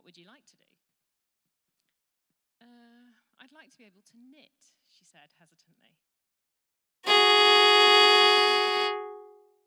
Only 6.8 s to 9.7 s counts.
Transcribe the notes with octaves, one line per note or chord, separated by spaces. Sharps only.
F#4 G#4